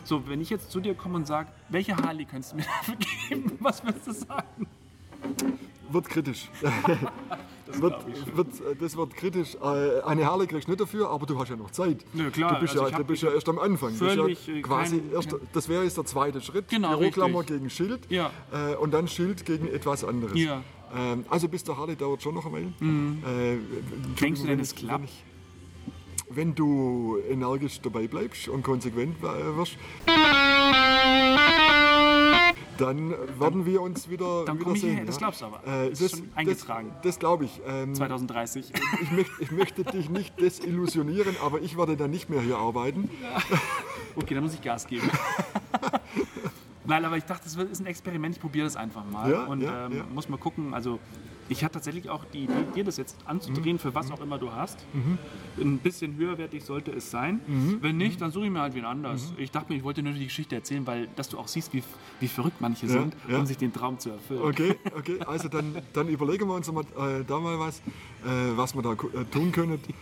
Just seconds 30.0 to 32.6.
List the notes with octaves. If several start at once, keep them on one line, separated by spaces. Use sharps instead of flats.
E4
D#4
D4
C#4
C4
D4
E4
D#4
D4
F4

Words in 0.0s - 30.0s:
So, wenn ich jetzt zu dir komme und sage, welche Harley könntest du mir dafür geben, was würdest du sagen? Wird kritisch. Das wird, wird, das wird kritisch. Äh, Eine Harley kriegst du nicht dafür, aber du hast ja noch Zeit. Nö, klar, Du bist, also ja, du bist ja erst am Anfang. Völlig, ja äh, quasi kein- erst, das wäre jetzt der zweite Schritt. Genau, Büroklammer richtig. gegen Schild Ja. äh, und dann Schild gegen etwas anderes. Ja. Ähm, also bis der Harley dauert schon noch eine Weile. Äh, Denkst du denn, es klappt? Wenn, du energisch dabei bleibst und konsequent wirst,